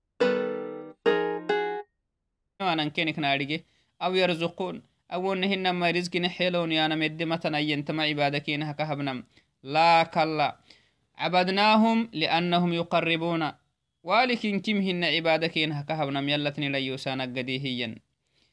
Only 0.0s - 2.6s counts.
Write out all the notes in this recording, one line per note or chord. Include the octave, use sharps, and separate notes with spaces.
D#3 G3 B3 A4 B4
F3 A#3 D#4 G#4 A#4
F#4 G#4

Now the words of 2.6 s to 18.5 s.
ملوينا toho kenih manamina to ginewanan kenik nadige aw yarzuqun awonnehinama rizkine xelon yanamedde matanayyentama cibada kenaha kahabnam la kalla cabadnaahum liannahum yuqaribuna walikin kim hina cibada kenaha kahabnam yallatnilayyusanagadihiyan